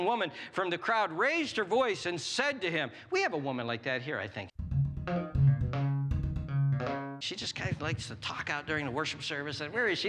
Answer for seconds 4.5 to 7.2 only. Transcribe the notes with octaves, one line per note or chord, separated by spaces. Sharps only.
D#3
C#3
D#3
D#3
F3
D#3
C#3
A#2
B2
C#3
D#3
D#3
D#3
C#3
A#2
B2
C#3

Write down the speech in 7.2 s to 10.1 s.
She just kind of likes to talk out during the worship service. And where is she?